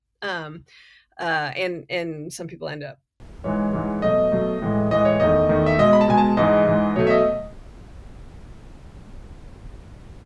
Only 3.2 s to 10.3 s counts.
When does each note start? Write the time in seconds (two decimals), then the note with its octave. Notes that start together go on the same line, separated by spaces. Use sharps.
3.44 G#2 E3 G#3 C#5
3.73 G#2 E3 G#3
4.02 B2 F#3 A3 D#5
4.32 B2 F#3 A3
4.62 A2 E3 G#3
4.91 A2 E3 G#3 D#5
5.05 C#5
5.20 E2 D#3 A3 D#5
5.49 E2 D#3 A3
5.66 E5
5.78 B2 G#3 D#5
5.93 B5
6.01 A5
6.08 B2 G#3 G#5
6.18 A5
6.37 G#2 E3 G#3 D#5
6.66 G#2 E3 G#3
6.96 B2 F#3 A3 C#5
7.07 E5
7.10 D#5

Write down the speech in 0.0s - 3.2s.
um uh and and some people end up